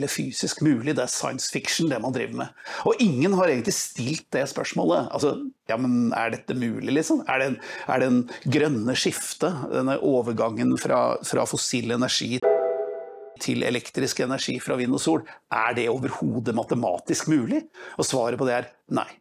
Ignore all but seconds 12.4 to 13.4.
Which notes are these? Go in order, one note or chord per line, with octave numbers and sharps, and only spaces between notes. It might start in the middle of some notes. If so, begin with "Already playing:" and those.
G4 G#4 A#4 B4 E5 G5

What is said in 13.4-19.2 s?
til elektrisk energi fra vind og sol, er det overhodet matematisk mulig? Og svaret på det er nei,